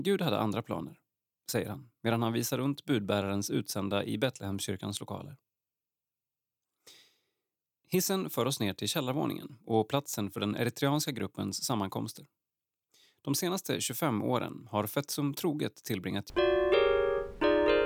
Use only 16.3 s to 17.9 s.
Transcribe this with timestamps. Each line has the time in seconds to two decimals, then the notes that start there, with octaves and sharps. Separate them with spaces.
16.37 F4 F#4 D5
16.72 G4 G#4 A#4 C#5
17.41 D#4 F4 G#4 D5
17.66 G#4 A#4 C5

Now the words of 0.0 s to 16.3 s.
Gud hade andra planer, säger han medan han visar runt budbärarens utsända i Betlehemskyrkans lokaler. Hissen för oss ner till källarvåningen och platsen för den eritreanska gruppens sammankomster. De senaste 25 åren har Fetsum troget tillbringat